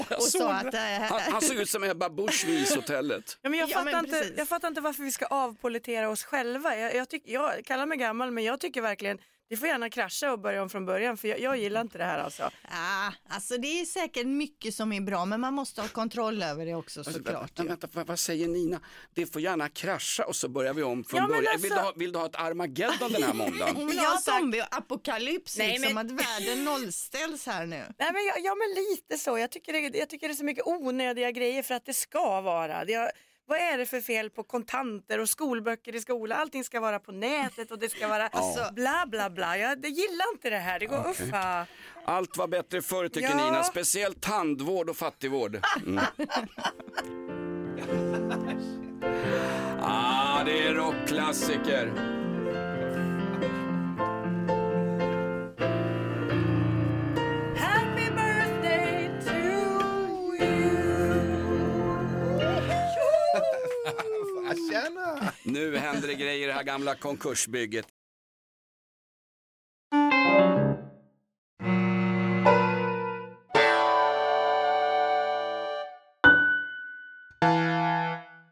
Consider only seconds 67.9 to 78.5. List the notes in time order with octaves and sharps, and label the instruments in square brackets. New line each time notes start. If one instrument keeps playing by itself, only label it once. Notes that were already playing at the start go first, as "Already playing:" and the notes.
[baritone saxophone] D4
[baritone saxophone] C#4 [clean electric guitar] C5
[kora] F3 G3 D#4
[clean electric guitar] F#3
C#2
[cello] A#2 F#3
[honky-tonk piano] A#4 B4 A5
[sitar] A2 A4 [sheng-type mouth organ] D5 G5 [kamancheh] F#5
[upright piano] F#6
[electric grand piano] E3 F5 A5 F#6